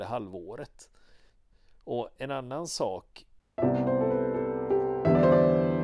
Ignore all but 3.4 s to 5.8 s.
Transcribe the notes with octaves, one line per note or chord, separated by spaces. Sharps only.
E5
C2 C3 G3 B3 D5
C5
A4
B4
A4
G4
E2 D3 G3 B3 E5
D5
C5
D5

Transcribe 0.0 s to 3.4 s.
halvåret. Och en annan sak